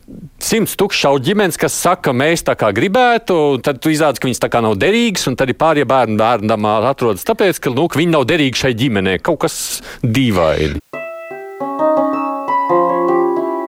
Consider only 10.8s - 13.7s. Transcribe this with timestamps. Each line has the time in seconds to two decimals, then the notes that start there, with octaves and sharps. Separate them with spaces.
10.93 E5
11.31 G4
11.60 C#4
11.79 D#4
11.97 C#4
12.13 E6
12.48 B5
12.69 F3
12.89 C#5
13.08 G4
13.36 E4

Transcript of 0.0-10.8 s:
simts tukšu ģimenes, kas saka, mēs tā kā gribētu, un tad izrādās, ka viņas tā kā nav derīgas, un tad ir pārējie bērni bērnamā atrodas tāpēc, ka, lūk, viņi nav derīgi šai ģimenei. Kaut kas dīvaini.